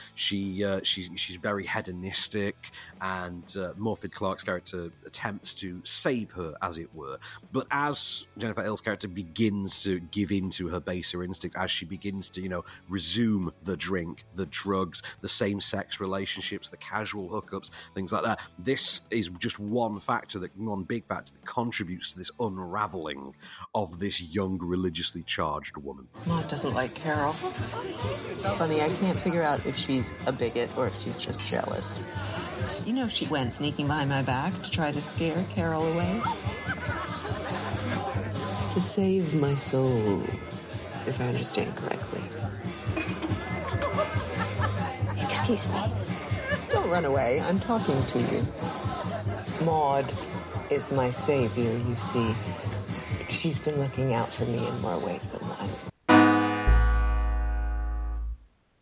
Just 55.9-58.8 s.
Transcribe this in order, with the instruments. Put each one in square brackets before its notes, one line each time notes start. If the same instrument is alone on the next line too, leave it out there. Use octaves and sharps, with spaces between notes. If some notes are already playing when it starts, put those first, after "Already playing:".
[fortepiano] G#2 B3 D#4
[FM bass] A1